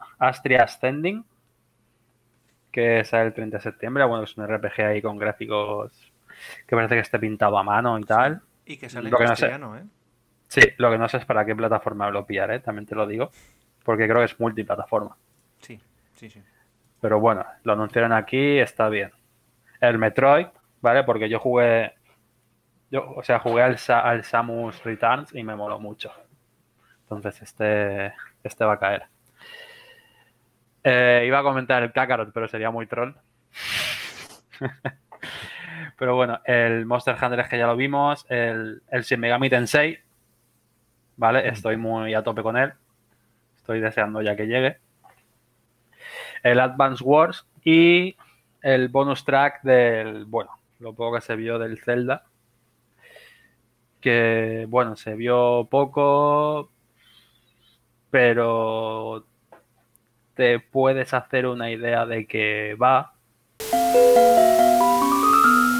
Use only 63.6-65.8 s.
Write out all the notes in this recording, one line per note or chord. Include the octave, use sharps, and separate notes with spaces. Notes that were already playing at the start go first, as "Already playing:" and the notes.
Already playing: A4
C4 F5
G#4 B4
A#3 F5
F#4 E5
B3 F5
G4 B5
C#4 C#6
D6
A4 D#6
E6
B3 F6